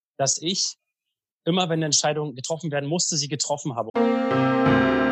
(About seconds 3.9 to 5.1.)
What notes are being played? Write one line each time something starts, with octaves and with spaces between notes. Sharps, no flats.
A#3 C4
C3
D2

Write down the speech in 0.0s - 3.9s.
dass ich immer wenn eine Entscheidung getroffen werden musste, sie getroffen habe.